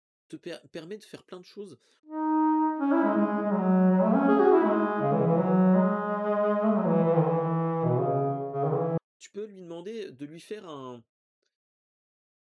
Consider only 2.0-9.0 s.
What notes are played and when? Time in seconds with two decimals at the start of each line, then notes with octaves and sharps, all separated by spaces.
2.06 D#4
2.79 C#4
2.93 E4
3.04 G#3
3.17 G#3
3.42 G#3
3.53 F#3
3.91 F#3
4.03 A3
4.15 C#4
4.28 G#4
4.40 F#4
4.52 E4
4.65 G#3
5.02 C#3
5.14 E3
5.26 E3
5.39 F#3
5.75 G#3
6.63 A3
6.70 G#3
6.78 F#3
6.86 E3
7.04 E3
7.16 D#3
7.23 E3
7.84 B2
7.98 C#3
8.53 C#3
8.65 D#3
8.72 E3